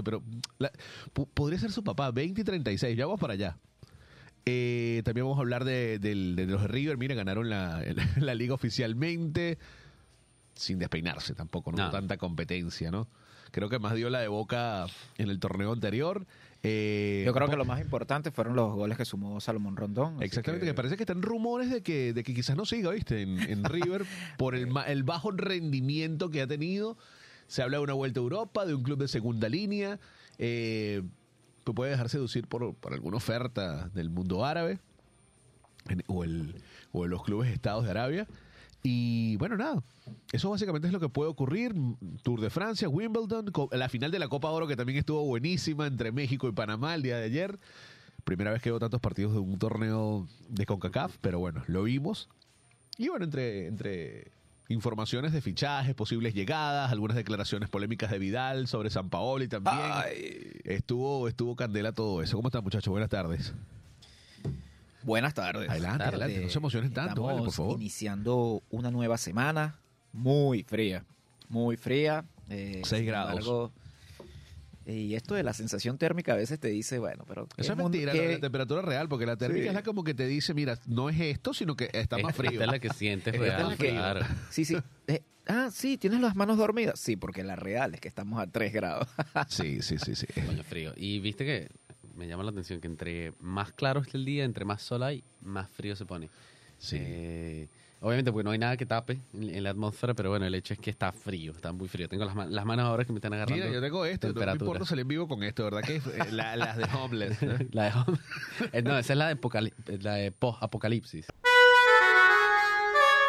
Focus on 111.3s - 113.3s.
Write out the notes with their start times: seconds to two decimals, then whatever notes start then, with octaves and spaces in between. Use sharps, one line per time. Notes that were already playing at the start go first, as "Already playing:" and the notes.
111.45 B4
111.73 B4
111.87 A4
112.01 F#4
112.14 F#4
112.29 G#4
112.55 G#4
112.95 D5
113.01 C#5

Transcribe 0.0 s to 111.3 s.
Pero la- po- podría ser su papá, 20 y 36. Ya vamos para allá. Eh, también vamos a hablar de, los River. Mira, ganaron la, la liga oficialmente. Sin despeinarse tampoco, no No. hubo tanta competencia, ¿no? Creo que más dio la de Boca en el torneo anterior. Eh, Yo creo que lo más importante fueron los goles que sumó Salomón Rondón. Exactamente, que- que parece que están rumores de que, de que quizás no siga, ¿viste? En, en River, por el, el bajo rendimiento que ha tenido. Se habla de una vuelta a Europa, de un club de segunda línea. Eh, puede dejar seducir por, por alguna oferta del mundo árabe en- o, el, o de los clubes estados de Arabia. Y bueno, nada, eso básicamente es lo que puede ocurrir. Tour de Francia, Wimbledon, la final de la Copa Oro que también estuvo buenísima entre México y Panamá el día de ayer. Primera vez que veo tantos partidos de un torneo de CONCACAF, pero bueno, lo vimos. Y bueno, entre, entre informaciones de fichajes, posibles llegadas, algunas declaraciones polémicas de Vidal sobre San Paoli también. Ay. Estuvo, estuvo candela todo eso. ¿Cómo están, muchachos? Buenas tardes. Buenas tardes. Adelante, Tarde. adelante, no se emocionen tanto, vale, por Estamos favor. iniciando una nueva semana muy fría. Muy fría. eh, Seis sin grados. embargo, y esto de la sensación térmica a veces te dice, bueno, pero... ¿qué Eso es mentira, la, la temperatura real, porque la térmica Sí. es la como que te dice, mira, no es esto, sino que está más frío. Esta es la que sientes es real, la que- claro. Sí, sí. Eh, ah, sí, ¿tienes las manos dormidas? Sí, porque la real es que estamos a 3 grados. Sí, sí, sí, sí. Coño, frío. Y viste que me llama la atención que entre más claro esté el día, entre más sol hay, más frío se pone. Sí. Eh, obviamente, porque no hay nada que tape en, en la atmósfera, pero bueno, el hecho es que está frío, está muy frío. Tengo las, las manos ahora que me están agarrando. Mira, yo tengo esto, no me importa salir en vivo con esto, ¿verdad? Que eh, la- las de Homeless. ¿no? La de home- Eh, no, esa es la de, la de post-apocalipsis.